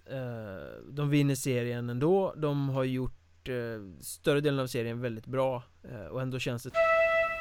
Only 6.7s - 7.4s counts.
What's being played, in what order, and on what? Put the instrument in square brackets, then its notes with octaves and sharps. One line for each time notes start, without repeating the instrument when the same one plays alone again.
[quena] E5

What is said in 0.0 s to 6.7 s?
Eh, De vinner serien ändå. De har gjort eh, större delen av serien väldigt bra eh, Och ändå känns det